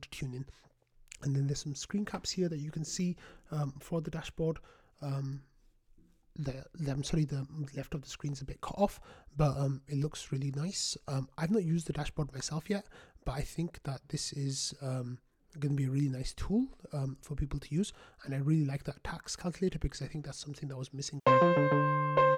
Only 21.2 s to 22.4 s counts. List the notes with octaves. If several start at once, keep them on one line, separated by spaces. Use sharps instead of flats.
C3 C5
F3
D3
D3
C5